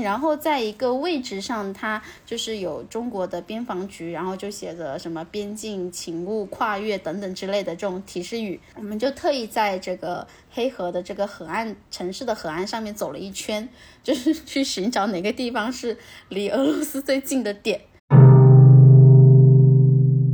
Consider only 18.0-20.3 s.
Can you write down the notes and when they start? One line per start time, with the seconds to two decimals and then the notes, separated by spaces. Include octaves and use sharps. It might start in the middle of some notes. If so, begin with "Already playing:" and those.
18.10 C3 D#3 G3 A3 B3